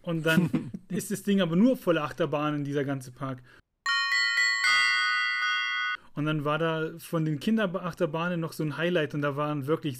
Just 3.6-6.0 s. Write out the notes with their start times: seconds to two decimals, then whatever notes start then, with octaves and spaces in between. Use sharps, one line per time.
3.86 C#6 F6 A#6
4.12 B6
4.37 B6
4.64 D#6 F#6 C7
5.42 D#6 F#6